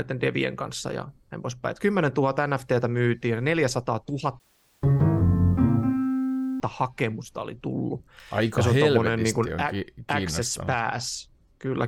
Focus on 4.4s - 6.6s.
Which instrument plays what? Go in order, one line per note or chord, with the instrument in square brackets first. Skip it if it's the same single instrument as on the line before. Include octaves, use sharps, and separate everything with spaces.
[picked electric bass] C#3
G#2 D#3 E3
F#1 F2
A2 C#3 A#3 C4
C4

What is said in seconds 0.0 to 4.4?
näiden devien kanssa ja näin poispäin. 10 000 NFTtä myytiin ja 400 000